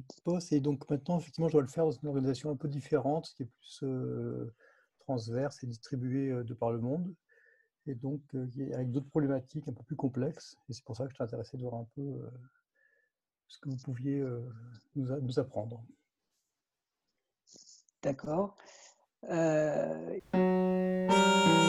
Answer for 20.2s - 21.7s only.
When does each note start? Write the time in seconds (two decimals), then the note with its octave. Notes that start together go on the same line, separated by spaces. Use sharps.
20.33 F#3
21.08 G3 A#4
21.46 E3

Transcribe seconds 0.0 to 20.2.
de poste. Et donc maintenant, effectivement, je dois le faire dans une organisation un peu différente, qui est plus transverse et distribuée de par le monde. Et donc, avec d'autres problématiques un peu plus complexes. Et c'est pour ça que je intéressé de voir un peu ce que vous pouviez nous apprendre. D'accord. Euh,